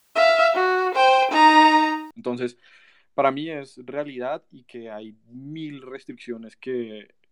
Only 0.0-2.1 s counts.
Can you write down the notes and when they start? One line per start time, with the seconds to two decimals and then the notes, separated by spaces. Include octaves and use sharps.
0.15 E5 F5
0.54 F#4
0.95 C5 G5
1.31 D#4 A#5